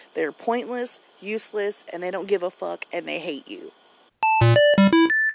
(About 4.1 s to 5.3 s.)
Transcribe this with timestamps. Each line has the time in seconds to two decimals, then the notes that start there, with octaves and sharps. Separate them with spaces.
4.23 A5
4.41 A#2
4.56 D5
4.78 G3
4.93 E4
5.10 A6